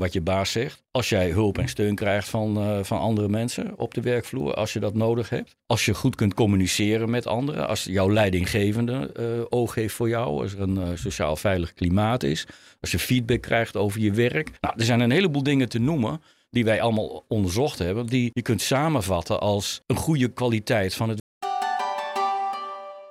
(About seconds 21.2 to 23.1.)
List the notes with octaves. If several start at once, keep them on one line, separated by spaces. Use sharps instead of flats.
G4 F#5
F#5 A5
D5 G5 B5
A5 C#6
G4 B5 D6
D5